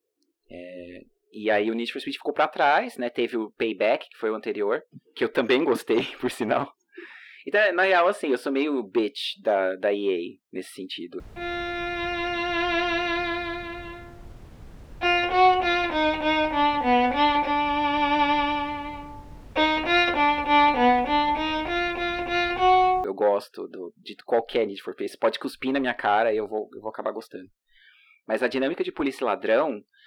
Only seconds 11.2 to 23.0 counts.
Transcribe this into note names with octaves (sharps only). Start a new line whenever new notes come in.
F4
F4
F#4
F4
D#4
D#4
D4
B3
D4
D4
D#4
F4
D4
D4
B3
D4
D#4
F4
F4
F4
F#4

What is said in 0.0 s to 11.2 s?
É, e aí o Need for Speed ficou pra trás, né? Teve o Payback, que foi o anterior, que eu também gostei, por sinal. Então, na real, assim, eu sou meio bitch da, da EA nesse sentido.